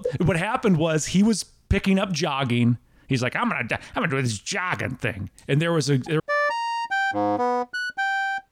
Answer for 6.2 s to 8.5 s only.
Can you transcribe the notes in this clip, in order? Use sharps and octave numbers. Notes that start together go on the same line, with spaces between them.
D5
A#5
G5
G#2
B3
F#6
G5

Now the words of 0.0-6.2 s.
What happened was he was picking up jogging. He's like, I'm gonna, I'm gonna do this jogging thing, and there was a there